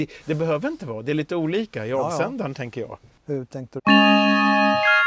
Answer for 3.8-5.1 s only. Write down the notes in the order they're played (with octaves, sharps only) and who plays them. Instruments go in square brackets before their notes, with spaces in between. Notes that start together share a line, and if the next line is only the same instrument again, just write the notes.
[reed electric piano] G#3 C#4 [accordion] D#5 G#5 [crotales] C#6 A6 F7
[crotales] F6 G#6 C7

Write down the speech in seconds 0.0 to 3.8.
det, det behöver inte vara. Det är lite olika i avsändaren tänker jag. Hur tänkte